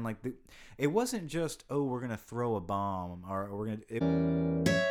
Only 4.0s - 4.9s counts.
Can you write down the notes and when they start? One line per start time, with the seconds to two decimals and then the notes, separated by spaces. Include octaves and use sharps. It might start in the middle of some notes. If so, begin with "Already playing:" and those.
Already playing: E2 E3 G3 C#4 A#4 D5
4.66 C#5 E5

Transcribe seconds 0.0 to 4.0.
Like the, it wasn't just, oh, we're going to throw a bomb or we're going to it